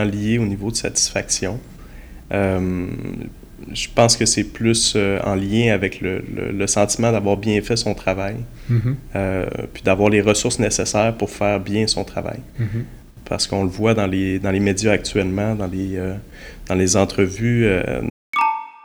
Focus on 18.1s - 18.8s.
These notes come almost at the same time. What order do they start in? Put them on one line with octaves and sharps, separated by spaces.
C#7 D6 A#5 A5